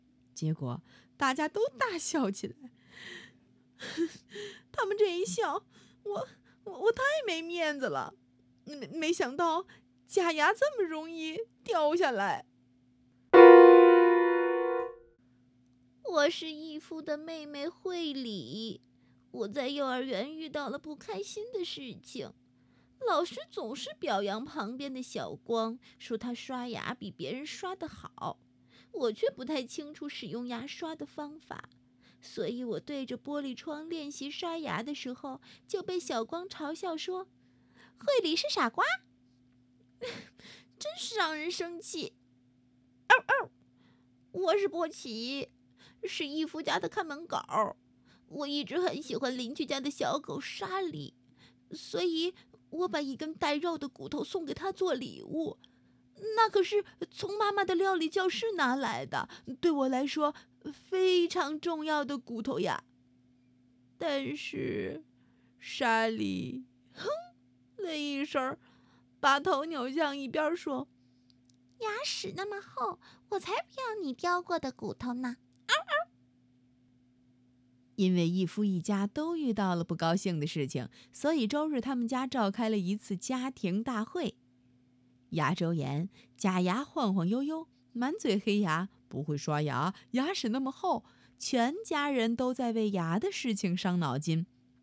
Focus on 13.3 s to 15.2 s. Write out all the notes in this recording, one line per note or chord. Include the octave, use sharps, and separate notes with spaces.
F4 F#4 A#4 B4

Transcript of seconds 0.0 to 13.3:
结果大家都大笑起来。他们这一笑，我我我太没面子了。没没想到假牙这么容易掉下来。